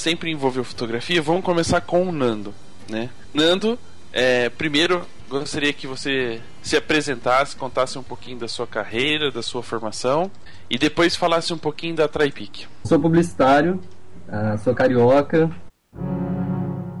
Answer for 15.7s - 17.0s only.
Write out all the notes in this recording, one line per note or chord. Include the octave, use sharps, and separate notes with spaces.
A1 C#3 F3 F#3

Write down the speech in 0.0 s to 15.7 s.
sempre envolveu fotografia, vamos começar com o Nando. Né? Nando, é, primeiro gostaria que você se apresentasse, contasse um pouquinho da sua carreira, da sua formação, e depois falasse um pouquinho da TriPic. Sou publicitário, ah, sou carioca